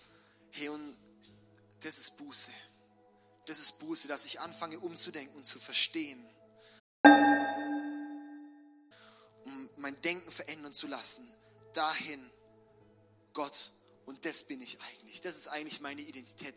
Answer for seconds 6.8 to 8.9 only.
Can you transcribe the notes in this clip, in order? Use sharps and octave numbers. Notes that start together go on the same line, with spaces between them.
D4 E5